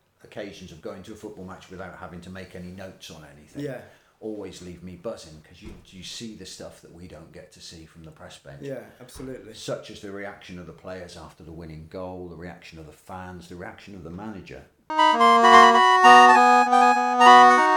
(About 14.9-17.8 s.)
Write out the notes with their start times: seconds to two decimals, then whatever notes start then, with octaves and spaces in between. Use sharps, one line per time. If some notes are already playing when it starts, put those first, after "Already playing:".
Already playing: D#4
14.98 B5
15.13 A#3
15.20 C6
15.43 F#4 B5
15.53 C6
15.62 B5
15.73 F#4 B5
16.04 B3 A#5
16.28 A5
16.35 B3 G#5
16.66 B3
16.72 G5
16.81 G#5
16.95 B3
17.20 A#5
17.26 F#4 B5
17.50 F#5
17.57 D#4